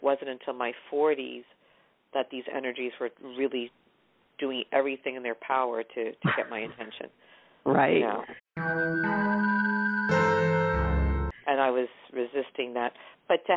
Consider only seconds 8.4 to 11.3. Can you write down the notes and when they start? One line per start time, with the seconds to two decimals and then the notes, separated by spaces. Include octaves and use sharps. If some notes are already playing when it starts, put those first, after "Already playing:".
8.57 E3 F#6 G6
9.03 G#3 A5 B5
10.09 G2 E3 A4 C5 A#5
10.74 C#2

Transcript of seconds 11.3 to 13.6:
and I was resisting that. But to